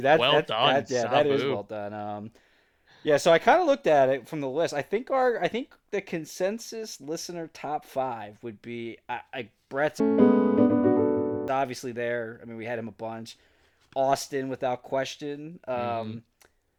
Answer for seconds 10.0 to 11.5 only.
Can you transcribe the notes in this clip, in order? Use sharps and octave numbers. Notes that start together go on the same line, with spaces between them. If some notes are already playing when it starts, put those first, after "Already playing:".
Already playing: A3 C#4
G#3 B3
B3 D4
B3 D4
D4 F#4
F#4 A4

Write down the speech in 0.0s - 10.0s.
That's well that's, done. That, yeah, that is well done. Um, yeah. So I kind of looked at it from the list. I think our I think the consensus listener top five would be I, I Bret's